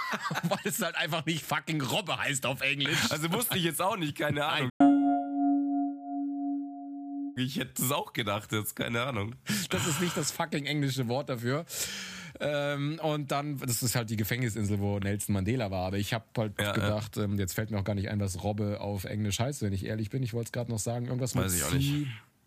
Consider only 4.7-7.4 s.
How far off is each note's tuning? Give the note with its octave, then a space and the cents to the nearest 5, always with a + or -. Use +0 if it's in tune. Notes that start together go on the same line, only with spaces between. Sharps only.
C#4 +30 F5 +15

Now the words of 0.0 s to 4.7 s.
weil es halt einfach nicht fucking Robbe heißt auf Englisch. Also wusste ich jetzt auch nicht, keine Ahnung.